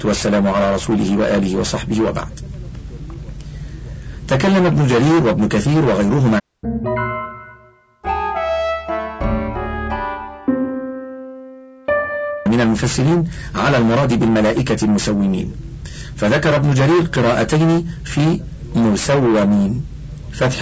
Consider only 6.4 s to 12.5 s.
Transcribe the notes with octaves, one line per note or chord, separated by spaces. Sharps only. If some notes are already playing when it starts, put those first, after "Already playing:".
C2 A3 A#3
A#2 F#4 D#5 B5
C6 E6 F#6 C7
D2 F#4 G#4 G5 A5
E5 F#5
A3 E4 F5
D1 G3 A3 D4 C#5
F#4 G#4
D4 G4 A5 B5
C4
D5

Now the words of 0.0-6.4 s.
والسلام على رسوله وآله وصحبه وبعد. تكلم ابن جرير وابن كثير وغيرهما